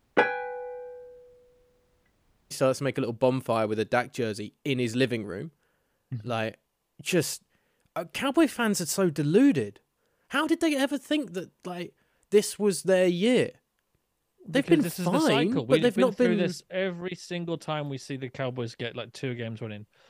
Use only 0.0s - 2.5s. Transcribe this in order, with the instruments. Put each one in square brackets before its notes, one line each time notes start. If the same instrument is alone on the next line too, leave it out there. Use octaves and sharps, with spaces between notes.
[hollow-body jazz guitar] B4 G5 G#5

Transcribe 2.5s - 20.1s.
starts to make a little bonfire with a Dak jersey in his living room. like, just uh, Cowboy fans are so deluded. How did they ever think that like this was their year? They've Because been this fine, is the cycle. but We've they've been not through been. this every single time we see the Cowboys get like two games winning.